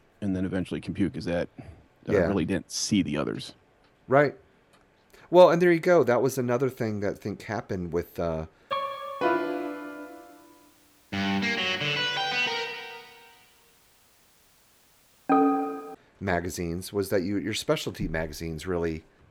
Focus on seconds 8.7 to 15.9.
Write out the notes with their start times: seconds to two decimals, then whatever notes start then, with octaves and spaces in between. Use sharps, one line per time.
8.71 C#5 D5 C#6
9.21 D4 E4 F4 B4
11.13 G2
11.42 A#3
11.57 F#3
11.81 D3
11.96 B4
12.17 G5
12.31 B3
12.47 A#4
15.29 C#4 A4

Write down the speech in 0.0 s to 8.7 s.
and then eventually compute Gazette that I really didn't see the others. Right. Well, and there you go. That was another thing that I think happened with uh,